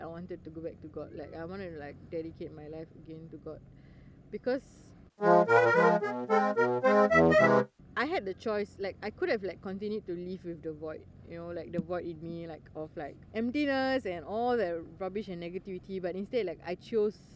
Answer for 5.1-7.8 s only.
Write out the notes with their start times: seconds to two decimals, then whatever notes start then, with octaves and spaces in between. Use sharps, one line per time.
5.20 F3 G#3
5.47 A#2 A#4
5.56 B4
5.65 A#4
5.74 F3 G#3 B4
5.82 A#4
6.02 B2 G#4
6.29 G#3 C4 A4
6.56 B2 A#4
6.83 G#3 C4 C5
7.10 E2 E5
7.30 D#5
7.38 C3 E3 G#3 E5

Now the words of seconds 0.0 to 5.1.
i wanted to go back to god. Like i wanted to like dedicate my life again to god. Because